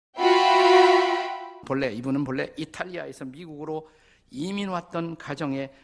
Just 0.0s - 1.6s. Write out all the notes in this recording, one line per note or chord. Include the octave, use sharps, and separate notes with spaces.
F4 F#4 E5 G5 B5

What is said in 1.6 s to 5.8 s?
본래, 이분은 본래 이탈리아에서 미국으로 이민 왔던 가정의